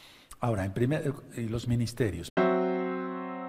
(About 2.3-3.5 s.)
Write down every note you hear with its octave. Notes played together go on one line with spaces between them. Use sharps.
F#3 C4 F#4 C5 E5